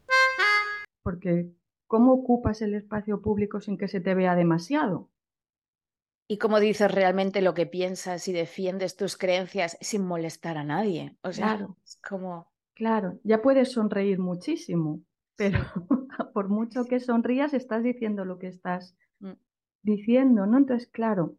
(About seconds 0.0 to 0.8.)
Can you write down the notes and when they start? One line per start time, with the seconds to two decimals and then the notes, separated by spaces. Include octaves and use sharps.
0.10 C5
0.39 F#4
0.43 G#4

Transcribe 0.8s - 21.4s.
porque ¿cómo ocupas el espacio público sin que se te vea demasiado? Y cómo dices realmente lo que piensas y defiendes tus creencias sin molestar a nadie. O sea, claro. es como. Claro, ya puedes sonreír muchísimo, pero por mucho que sonrías, estás diciendo lo que estás mm. diciendo, ¿no? Entonces, claro,